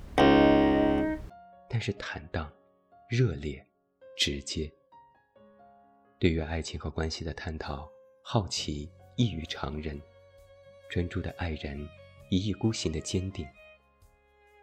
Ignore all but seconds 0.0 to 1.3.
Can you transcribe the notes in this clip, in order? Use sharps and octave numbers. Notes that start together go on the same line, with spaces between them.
C#2 D#4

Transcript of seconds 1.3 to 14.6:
但是坦荡、热烈、直接。对于爱情和关系的探讨，好奇异于常人；专注的爱人，一意孤行的坚定。